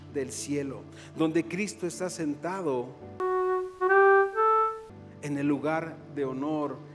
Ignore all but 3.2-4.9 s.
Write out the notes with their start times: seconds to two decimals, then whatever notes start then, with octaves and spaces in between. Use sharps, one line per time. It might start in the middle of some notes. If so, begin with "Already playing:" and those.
Already playing: F#4
3.81 F#4
3.89 G4
4.35 A4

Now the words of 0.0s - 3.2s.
del cielo, donde Cristo está sentado